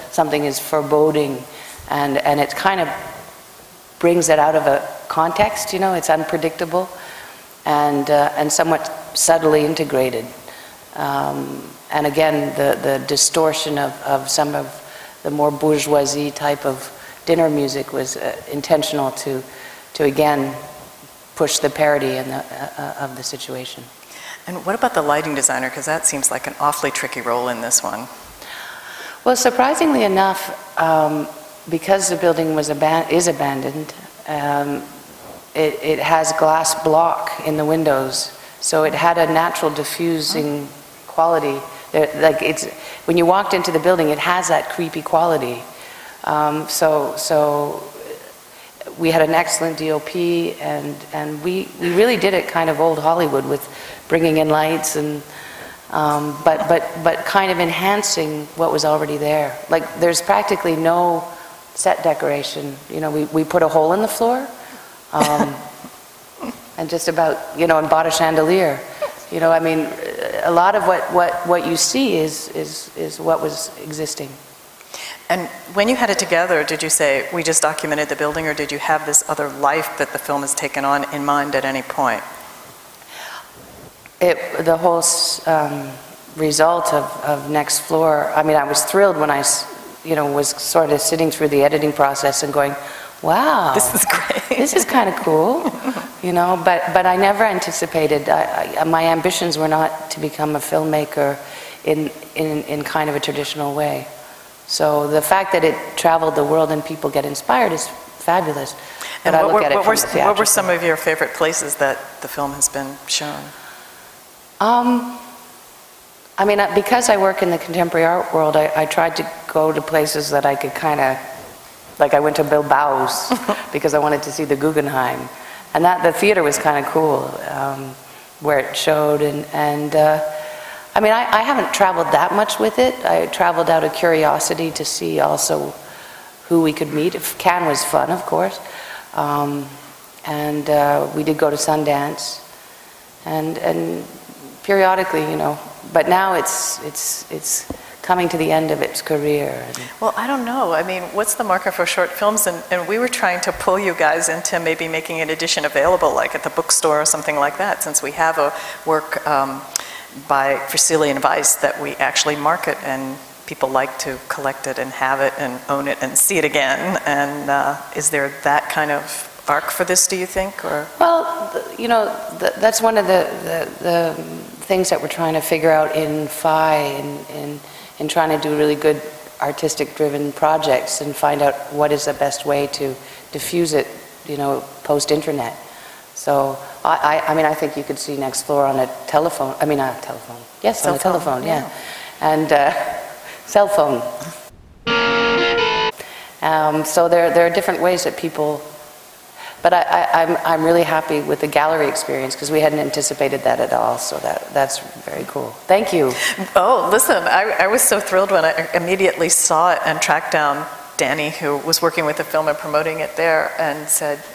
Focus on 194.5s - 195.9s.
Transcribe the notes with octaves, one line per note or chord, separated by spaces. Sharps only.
A#3 C#4 A#4
C#4 F4
A4 B4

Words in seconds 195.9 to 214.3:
Um, So there, there are different ways that people, but I, I, I'm, I'm really happy with the gallery experience because we hadn't anticipated that at all, so that, that's very cool. Thank you. Oh, listen, I, I was so thrilled when I immediately saw it and tracked down Danny, who was working with the film and promoting it there, and said,